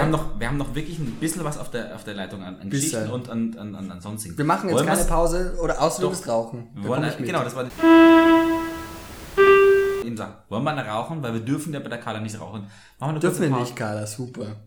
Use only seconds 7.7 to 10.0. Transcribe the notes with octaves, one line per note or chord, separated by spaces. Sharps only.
E4
G4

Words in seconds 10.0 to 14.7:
ich eben sagen. Wollen wir eine rauchen, weil wir dürfen ja bei der Kala nicht rauchen. Machen wir Dürfen wir nicht, Carla, super.